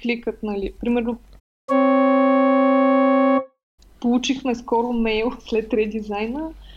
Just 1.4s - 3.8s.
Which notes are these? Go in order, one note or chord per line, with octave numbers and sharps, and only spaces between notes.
C4 C#5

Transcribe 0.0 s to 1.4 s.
кликат, нали. Примерно,